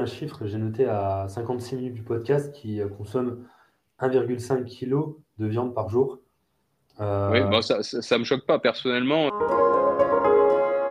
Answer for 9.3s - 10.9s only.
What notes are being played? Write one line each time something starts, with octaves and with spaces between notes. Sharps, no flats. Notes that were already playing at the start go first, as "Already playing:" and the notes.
Already playing: G#3
A#4
C#4 F4
C#5
G#3 C5
C#5
C#4 F4 C#5
A#4
G#3 G#4
C#4 F4